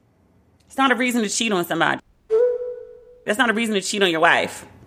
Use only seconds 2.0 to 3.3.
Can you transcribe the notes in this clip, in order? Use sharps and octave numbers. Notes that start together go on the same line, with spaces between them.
A4
B4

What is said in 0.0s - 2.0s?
It's not a reason to cheat on somebody.